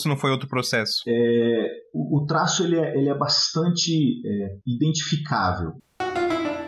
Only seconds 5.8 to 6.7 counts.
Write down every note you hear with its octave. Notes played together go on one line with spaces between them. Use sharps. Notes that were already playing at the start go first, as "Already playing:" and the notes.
F#4
F4
E4
D4